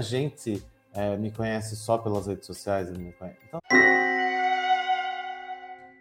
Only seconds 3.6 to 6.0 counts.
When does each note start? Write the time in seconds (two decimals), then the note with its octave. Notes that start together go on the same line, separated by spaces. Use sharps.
3.71 C4 F#4 F#5 A#6 B6